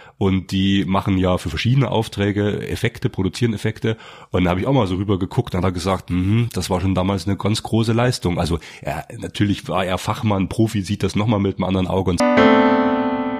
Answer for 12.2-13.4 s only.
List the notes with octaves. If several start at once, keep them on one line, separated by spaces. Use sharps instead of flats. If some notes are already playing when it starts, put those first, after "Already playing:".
Already playing: B3 D4
A3 C4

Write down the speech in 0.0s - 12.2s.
und die machen ja für verschiedene Aufträge Effekte, produzieren Effekte und da habe ich auch mal so rüber geguckt, dann hat er gesagt, mh, das war schon damals eine ganz große Leistung. Also er natürlich war er Fachmann, Profi, sieht das nochmal mit einem anderen Auge und